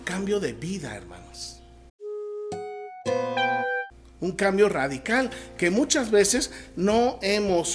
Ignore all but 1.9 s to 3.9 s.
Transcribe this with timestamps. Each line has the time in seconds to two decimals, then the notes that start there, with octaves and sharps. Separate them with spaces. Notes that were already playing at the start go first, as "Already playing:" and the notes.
2.01 G#4
2.52 F#5
3.06 A#2 B3 B4 C5
3.37 B4 G5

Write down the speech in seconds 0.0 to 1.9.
cambio de vida, hermanos.